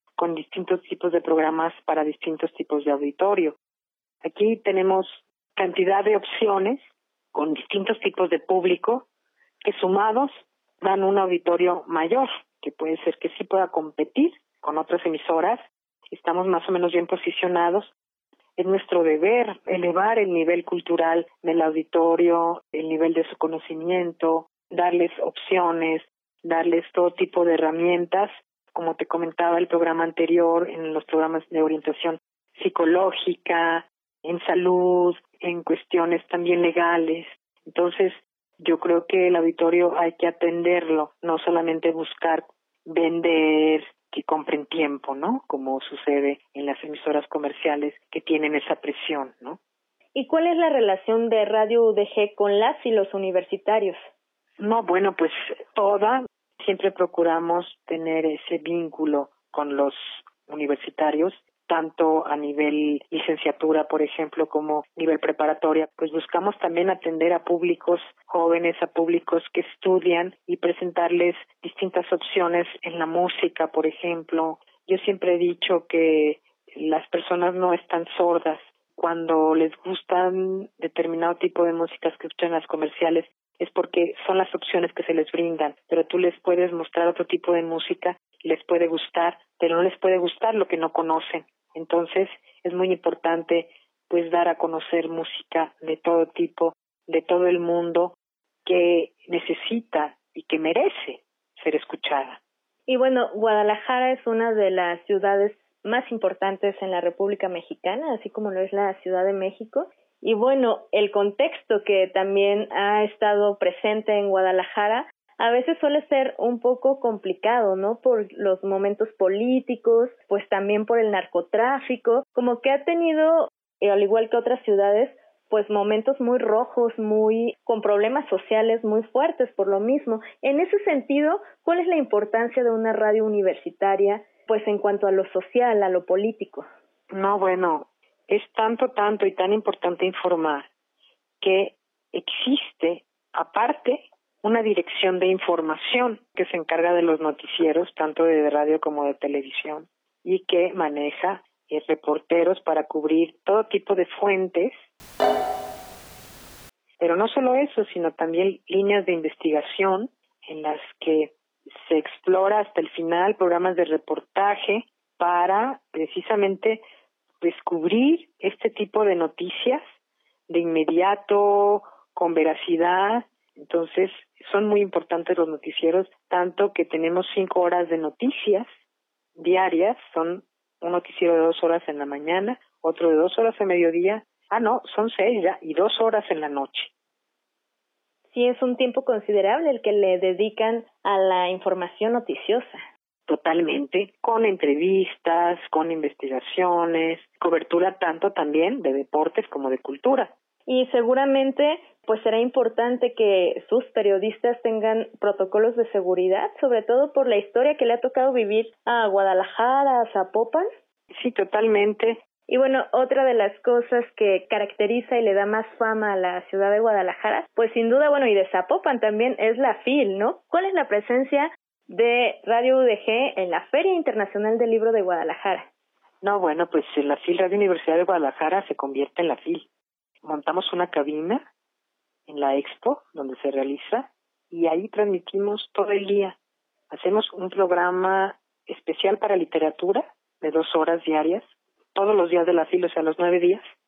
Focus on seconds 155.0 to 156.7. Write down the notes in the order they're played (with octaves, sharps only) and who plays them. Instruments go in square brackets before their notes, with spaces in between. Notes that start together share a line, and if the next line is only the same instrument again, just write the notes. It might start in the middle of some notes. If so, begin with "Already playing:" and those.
[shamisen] D5 E5 F#5